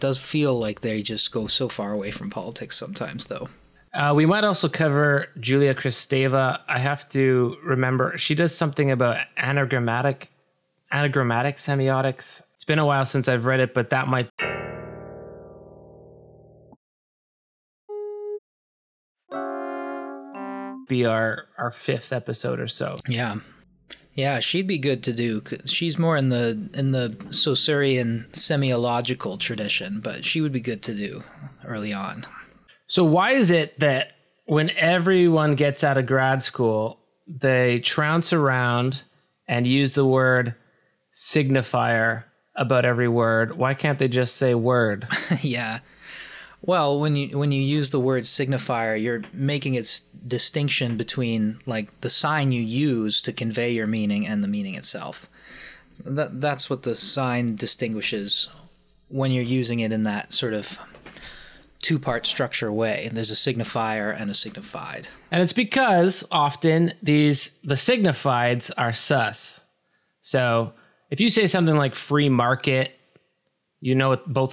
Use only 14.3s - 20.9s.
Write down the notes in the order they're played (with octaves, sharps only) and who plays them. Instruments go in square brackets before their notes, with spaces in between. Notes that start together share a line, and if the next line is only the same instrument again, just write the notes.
[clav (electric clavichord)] A#1 D#2 G3 F#4 A4 A#5
[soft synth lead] G#4
[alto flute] C#4 [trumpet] F4 [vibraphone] G4 D6 [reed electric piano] C#5 E5 F#5
[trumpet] G3 [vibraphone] C4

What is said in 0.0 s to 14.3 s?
does feel like they just go so far away from politics sometimes, though. Uh, we might also cover Julia Kristeva. I have to remember she does something about anagrammatic anagrammatic semiotics. It's been a while since I've read it, but that might